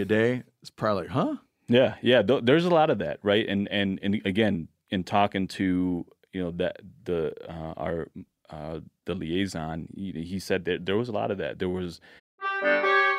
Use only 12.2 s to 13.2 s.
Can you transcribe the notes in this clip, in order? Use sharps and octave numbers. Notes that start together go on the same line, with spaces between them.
G4
G3 B3 D4 F#4 G4 A4
G4 C#5